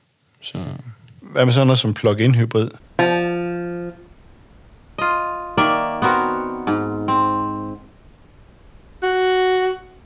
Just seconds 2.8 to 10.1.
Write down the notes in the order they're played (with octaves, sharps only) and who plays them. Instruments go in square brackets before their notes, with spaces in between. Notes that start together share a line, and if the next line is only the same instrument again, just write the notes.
[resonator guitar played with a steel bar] F3
[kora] F4 D#5
D#3 A#3 D5 E5
B3 C4 F#4 A#4
G#2
C4
[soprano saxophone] F#4